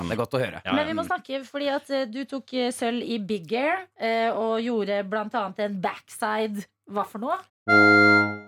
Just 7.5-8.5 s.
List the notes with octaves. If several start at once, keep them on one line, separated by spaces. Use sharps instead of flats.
G#2 F5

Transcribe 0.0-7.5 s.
Det er godt å høre. Ja, Men vi må snakke, fordi at eh, du tok sølv i Big Air eh, og gjorde blant annet en backside Hva for noe?